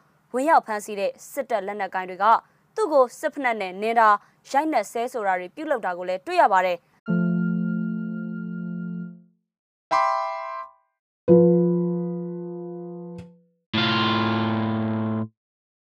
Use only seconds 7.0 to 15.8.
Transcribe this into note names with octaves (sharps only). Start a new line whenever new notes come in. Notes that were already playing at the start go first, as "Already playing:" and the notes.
F3 A3 F6
E5 G5 B5 C6 D6
F3 B4
A2 F4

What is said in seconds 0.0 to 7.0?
ဝင်ရောက်ဖမ်းဆီးတဲ့စစ်တပ်လက်နက်ကိုင်တွေကသူ့ကိုစစ်ဖက်နဲ့နင်းတာရိုက်နှက်ဆဲဆိုတာတွေပြုလုပ်တာကိုလည်းတွေ့ရပါတယ်။